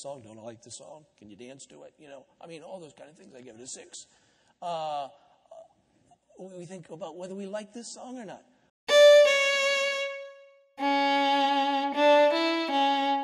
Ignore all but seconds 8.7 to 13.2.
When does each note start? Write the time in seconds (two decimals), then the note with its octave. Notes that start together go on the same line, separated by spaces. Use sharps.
8.90 D5
9.28 C#5
10.80 C#4
11.95 D4
12.34 E4
12.72 C#4